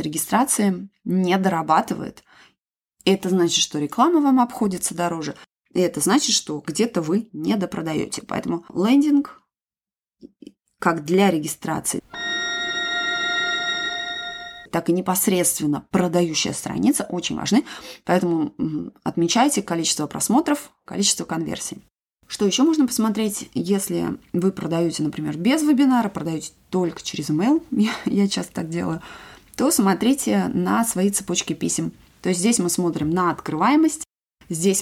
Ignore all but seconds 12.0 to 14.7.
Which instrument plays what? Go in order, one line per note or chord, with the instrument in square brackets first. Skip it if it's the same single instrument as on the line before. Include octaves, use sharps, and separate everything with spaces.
[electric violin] F5 A#6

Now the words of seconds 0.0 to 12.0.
регистрации не дорабатывает. Это значит, что реклама вам обходится дороже. И это значит, что где-то вы не допродаете. Поэтому лендинг как для регистрации,